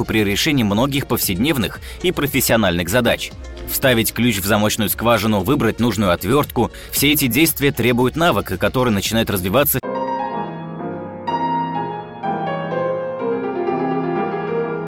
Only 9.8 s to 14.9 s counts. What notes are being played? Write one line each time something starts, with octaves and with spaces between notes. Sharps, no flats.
C3 G3 A#3 C5
A#5
A#5
G#5
G#2 E3 A#3
G2 F3 A#3
F2 E3 A#3 A#5
A#2 G#3 G#5
G#2 E3 G3 A#3 G5
C#5
A#2 G#3 C5
C3 G3 A#3 A#4
G#4
G4
F4
F2 C3 E3 G4
G#4
G4
F4
G#2 E3 G3 A#3 G4
G#4
A#4
E3 G#3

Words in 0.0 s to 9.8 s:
при решении многих повседневных и профессиональных задач. Вставить ключ в замочную скважину, выбрать нужную отвертку– все эти действия требуют навыка, который начинает развиваться